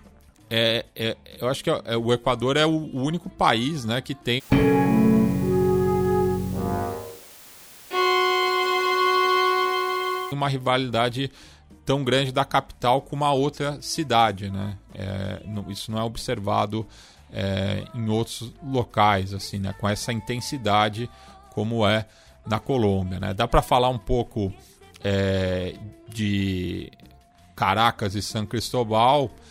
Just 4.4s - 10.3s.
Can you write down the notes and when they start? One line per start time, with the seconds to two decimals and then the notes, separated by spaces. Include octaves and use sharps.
4.52 F#1 B2 C#4 A4 G#5
4.88 A3 E4
5.42 F#4 G#4
6.53 G#1 D#2
7.91 F#4 C6